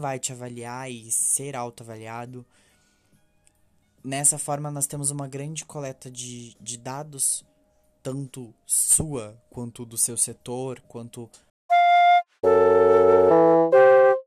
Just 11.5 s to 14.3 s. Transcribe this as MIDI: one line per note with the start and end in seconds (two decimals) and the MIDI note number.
11.70 12.18 77
12.44 13.26 42
12.44 13.53 69
13.30 13.65 52
13.72 14.12 67
13.72 14.14 72